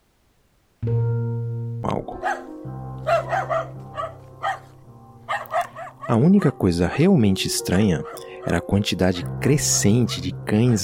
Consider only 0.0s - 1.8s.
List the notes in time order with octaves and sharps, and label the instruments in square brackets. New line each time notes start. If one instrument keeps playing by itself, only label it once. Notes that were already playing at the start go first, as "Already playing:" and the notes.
[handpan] A#2 A#4